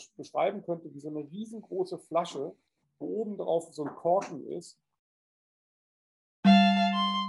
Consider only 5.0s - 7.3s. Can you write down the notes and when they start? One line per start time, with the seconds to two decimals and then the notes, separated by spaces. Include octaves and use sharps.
6.45 G3 F5 A5
6.94 C6